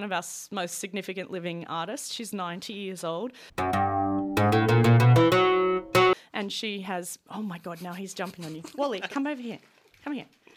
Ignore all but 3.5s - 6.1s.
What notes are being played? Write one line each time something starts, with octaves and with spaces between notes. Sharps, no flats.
F#2
G2
G#2
A2
A#2
A#2
B2
E3
F#3
F#3